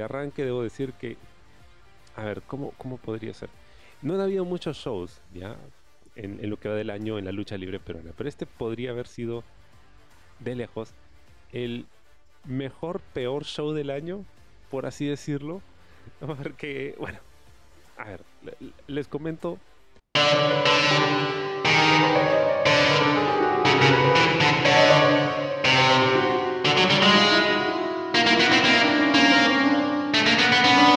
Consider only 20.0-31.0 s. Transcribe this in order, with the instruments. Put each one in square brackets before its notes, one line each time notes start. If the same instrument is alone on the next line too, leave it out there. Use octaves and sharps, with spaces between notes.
[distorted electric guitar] D3 [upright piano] D5
[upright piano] C#5
B4
[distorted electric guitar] D3 [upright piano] A4
[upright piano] G4
[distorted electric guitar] D#3 [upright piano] G#4
[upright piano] A#4
B4
C5
C#5
D#5
D5
[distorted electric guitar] D3 [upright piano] C5
[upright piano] B4
A#4
A4
G#4
G4
F#4
G#4
[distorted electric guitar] C#3 [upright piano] A4
[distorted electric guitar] C#3 [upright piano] A#4
[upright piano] B4
C5
[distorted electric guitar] E3
D3
[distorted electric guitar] D3 [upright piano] C#5
[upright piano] D#5
C#5
C5
[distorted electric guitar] C3 [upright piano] C5
[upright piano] C5
C5
G4
F#4
[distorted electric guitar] D3
F#3
G3
G#3
[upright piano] F4
E4
F#4
[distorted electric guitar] A#3 [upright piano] F4
[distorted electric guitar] A#3
[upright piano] E4
[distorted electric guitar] B3
[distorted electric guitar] C4 [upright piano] E4
[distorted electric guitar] A#3 [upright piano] D#4
[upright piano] D4
C#4
[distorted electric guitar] A#3 [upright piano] C#4
[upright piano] C4
C#4
D4
[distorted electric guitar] A3
A#3
B3
B3
[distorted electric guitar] B3 [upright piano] C#4
[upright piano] D4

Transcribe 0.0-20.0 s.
arranque debo decir que, a ver, ¿cómo, cómo podría ser? No han habido muchos shows, ¿ya? En, en, lo que va del año en la lucha libre peruana. Pero este podría haber sido, de lejos, el mejor, peor show del año, por así decirlo. Porque, bueno, a ver, les comento